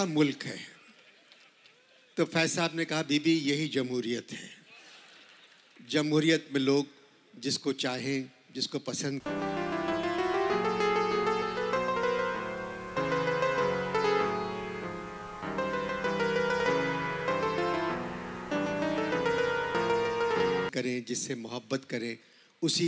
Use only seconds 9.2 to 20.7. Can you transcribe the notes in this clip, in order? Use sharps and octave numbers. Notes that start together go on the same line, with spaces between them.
G#2 E3 G3 D4
G4
F4
E4
G#2 F3 E4
F4
F#4
G4
A#2 F#3 G#4
A4
G#4
A4
A#2 F#3 G#4
A4
A4
B4
B2 F#3 C5
C5
A#4
B4
C5
A2 F#3
E2 C#3 E3 C5
B4
B4
C5
F#2 C#3 F#3 B4
A4
G#4
A2 F#3
G#2 F3
F#2 D#3 G3
C5
B4
C5
G2 E3 G3 B4
A#4
B4
B4
A#4
F#2 C#3 E3 B4
G2 E3 G3 C5
A4
F4
E4
E2 B2 F#3
A2 E3 G3 D4
D4
D#4
A4
F2 C#3 F3 B4
A#4
B4
A2 F3 A#4
A#4
A#4
A#4
A4
E2 C#3 F#3 A#4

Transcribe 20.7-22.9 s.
करें, जिससे मोहब्बत करें उसी